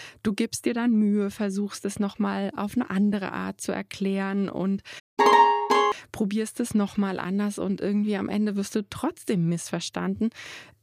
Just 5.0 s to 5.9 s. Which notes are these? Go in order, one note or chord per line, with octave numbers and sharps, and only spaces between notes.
G#4 C#5 A#5
C6
A#5
G#4 C#5 C6